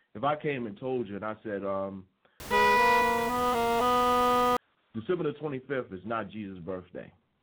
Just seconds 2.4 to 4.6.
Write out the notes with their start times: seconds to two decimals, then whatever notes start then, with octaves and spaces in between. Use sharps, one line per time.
2.51 G#3 B4
2.77 A#3
3.02 A#3
3.28 B3
3.54 A#3
3.80 B3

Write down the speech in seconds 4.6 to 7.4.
December the 25th is not Jesus' birthday,